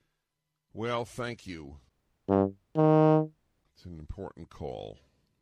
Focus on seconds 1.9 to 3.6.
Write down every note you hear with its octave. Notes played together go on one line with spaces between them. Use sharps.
G2
D#3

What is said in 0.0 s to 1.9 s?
Well, thank you.